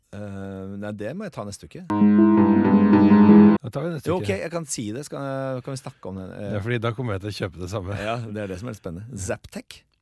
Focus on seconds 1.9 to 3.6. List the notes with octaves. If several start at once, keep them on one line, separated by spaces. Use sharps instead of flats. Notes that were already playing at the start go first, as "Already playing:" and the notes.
Already playing: G#2
G#3
E4
G2 G#3
B3
G2
G#3
G2 D#4
G#2 G#3
E3 G#3